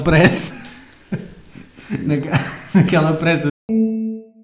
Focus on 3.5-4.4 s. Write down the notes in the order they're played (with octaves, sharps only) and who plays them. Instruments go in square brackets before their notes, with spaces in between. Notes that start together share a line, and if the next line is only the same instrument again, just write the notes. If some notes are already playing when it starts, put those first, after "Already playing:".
[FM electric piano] A3